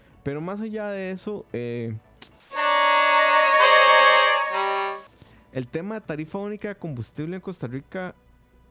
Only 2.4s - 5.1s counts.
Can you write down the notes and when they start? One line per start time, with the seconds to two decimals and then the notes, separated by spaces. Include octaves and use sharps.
2.57 D4 C#5 D#5 A#5
3.60 G#4 C5 D5
4.52 G3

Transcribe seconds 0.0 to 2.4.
Pero más allá de eso, eh,